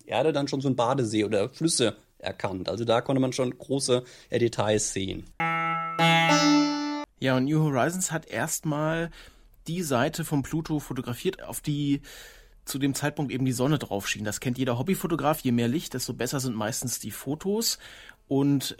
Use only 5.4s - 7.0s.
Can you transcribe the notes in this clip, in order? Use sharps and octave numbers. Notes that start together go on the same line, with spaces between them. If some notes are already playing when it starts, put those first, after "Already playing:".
Already playing: E3
E3
D4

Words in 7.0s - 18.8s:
Ja, und New Horizons hat erstmal die Seite vom Pluto fotografiert, auf die zu dem Zeitpunkt eben die Sonne drauf schien. Das kennt jeder Hobbyfotograf. Je mehr Licht, desto besser sind meistens die Fotos. Und